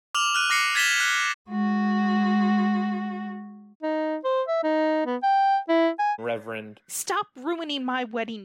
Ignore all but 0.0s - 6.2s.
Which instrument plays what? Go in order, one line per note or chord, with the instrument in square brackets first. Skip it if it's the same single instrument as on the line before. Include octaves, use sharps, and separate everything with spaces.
[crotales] D6 F6 F7 F#7
F6 F#6 D#7
D6 A#6 C7 C#7
G#6 A6 B6 E7 F#7 G7
F#6
[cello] G#3 F#4
[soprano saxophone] D#4
C5
E5
D#4
B3
G5
E4
G#5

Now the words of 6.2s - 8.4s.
Reverend. Stop ruining my wedding,